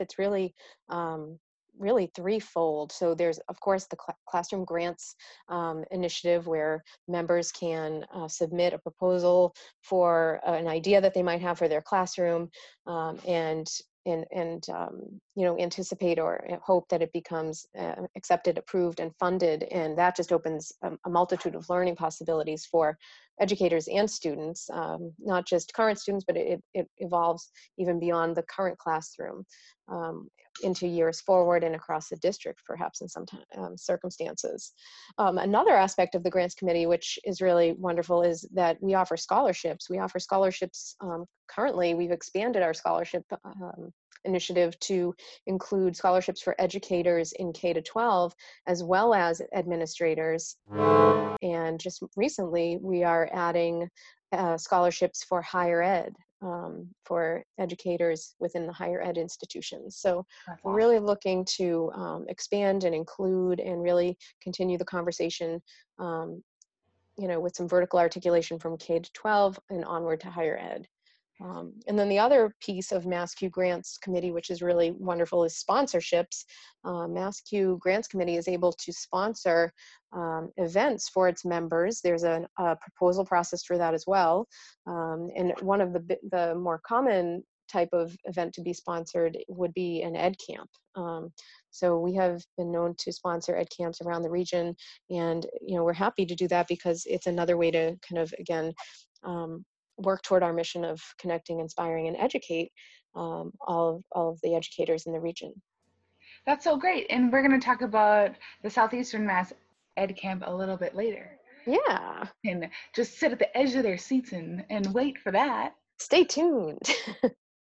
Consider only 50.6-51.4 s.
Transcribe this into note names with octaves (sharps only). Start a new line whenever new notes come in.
G#2 D3 E3 A3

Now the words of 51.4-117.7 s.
And just recently, we are adding uh, scholarships for higher ed um, for educators within the higher ed institutions. So That's we're awesome. really looking to um, expand and include and really continue the conversation. Um, you know, with some vertical articulation from K to 12 and onward to higher ed. Um, and then the other piece of MassCUE Grants Committee, which is really wonderful, is sponsorships. Uh, MassCUE Grants Committee is able to sponsor um, events for its members. There's a, a, proposal process for that as well. Um, and one of the, the more common type of event to be sponsored would be an ed camp. Um, so we have been known to sponsor ed camps around the region, and you know we're happy to do that because it's another way to kind of again um, work toward our mission of connecting, inspiring, and educate um, all of all of the educators in the region. That's so great, and we're going to talk about the Southeastern Mass Ed Camp a little bit later. Yeah. And just sit at the edge of their seats and, and wait for that. Stay tuned.